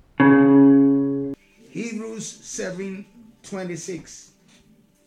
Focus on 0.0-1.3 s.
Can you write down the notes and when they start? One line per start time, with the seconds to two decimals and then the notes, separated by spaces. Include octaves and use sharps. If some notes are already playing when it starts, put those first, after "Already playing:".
0.20 C#3